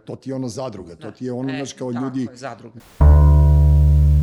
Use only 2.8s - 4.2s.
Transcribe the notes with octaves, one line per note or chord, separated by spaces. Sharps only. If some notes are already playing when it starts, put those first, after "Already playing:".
D2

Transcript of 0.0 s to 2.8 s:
to ti je ono zadruga, to da. ti je ono, e, znaš, kao ljudi, je, zadruga,